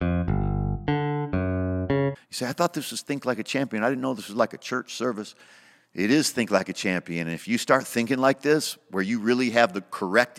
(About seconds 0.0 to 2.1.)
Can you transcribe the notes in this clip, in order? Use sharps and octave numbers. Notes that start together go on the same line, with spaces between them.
F2
G1
D3
F#2
C#3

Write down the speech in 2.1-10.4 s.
you say, I thought this was Think Like a Champion. I didn't know this was like a church service. It is think like a champion. And if you start thinking like this, where you really have the correct